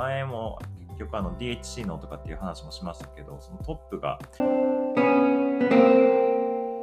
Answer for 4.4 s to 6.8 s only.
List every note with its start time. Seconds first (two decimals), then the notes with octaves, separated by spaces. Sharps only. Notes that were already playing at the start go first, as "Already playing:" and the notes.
Already playing: C4 D4
4.97 B3 C#4
5.61 B3
5.71 A#3 C4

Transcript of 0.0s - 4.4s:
前も結局あの DHC のとかっていう話もしましたけど、そのトップが